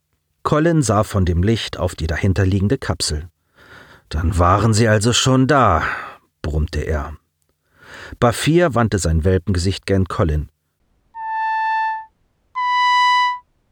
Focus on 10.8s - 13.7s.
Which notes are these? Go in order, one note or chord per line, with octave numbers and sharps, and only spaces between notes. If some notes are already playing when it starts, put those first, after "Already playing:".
A5
B5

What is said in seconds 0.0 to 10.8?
Colin sah von dem Licht auf die dahinterliegende Kapsel. Dann waren sie also schon da, brummte er. Bafir wandte sein Welpengesicht gen Colin.